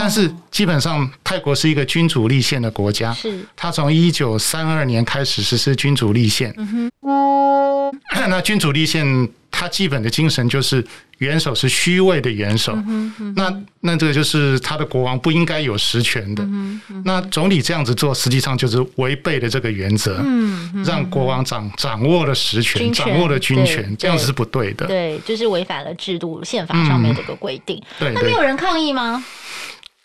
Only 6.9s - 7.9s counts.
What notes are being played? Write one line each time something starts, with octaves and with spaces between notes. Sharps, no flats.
C#4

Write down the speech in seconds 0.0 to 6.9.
但是基本上泰国是一个君主立宪的国家。是。他从一九三二年开始实施君主立宪。